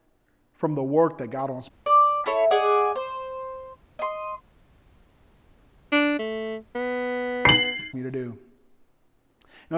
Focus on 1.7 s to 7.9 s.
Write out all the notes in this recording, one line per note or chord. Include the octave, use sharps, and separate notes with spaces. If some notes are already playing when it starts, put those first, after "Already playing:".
D5
E4 A4 C#5
G#4 D5 D#5 F#5
C5
D#5 C6
D4
A3
B3
C7 F#7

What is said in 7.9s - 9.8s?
me to do. You know,